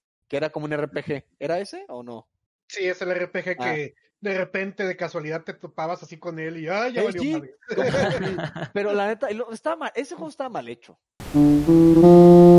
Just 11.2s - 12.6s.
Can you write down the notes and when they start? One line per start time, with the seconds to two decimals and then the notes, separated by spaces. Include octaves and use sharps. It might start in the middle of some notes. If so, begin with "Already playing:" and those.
11.34 D3
11.68 E3
11.95 E3
12.02 F3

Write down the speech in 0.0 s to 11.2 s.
que era como un RPG, ¿era ese o no? Sí, es el RPG Ah. que de repente, de casualidad, te topabas así con él y ¡ay, ya valió sí! Pero la neta, estaba mal, ese juego estaba mal hecho.